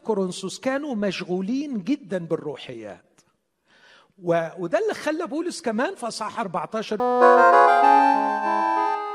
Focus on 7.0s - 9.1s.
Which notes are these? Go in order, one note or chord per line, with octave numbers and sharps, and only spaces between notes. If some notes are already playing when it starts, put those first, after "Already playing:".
Already playing: B3
F4 B4 C#5
A#4 C5
G#4 B4 C#5
F5 G5
C#4 G5 A5
G#3
E4
G#4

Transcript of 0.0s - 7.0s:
كورنثوس كانوا مشغولين جدا بالروحيات. وده اللي خلى بولس كمان في أصحاح 14